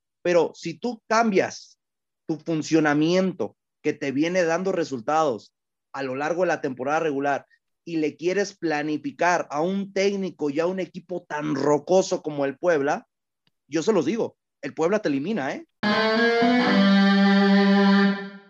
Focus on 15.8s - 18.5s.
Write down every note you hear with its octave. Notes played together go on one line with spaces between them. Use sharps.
G#3
A3
A#3
B3
F#3
G3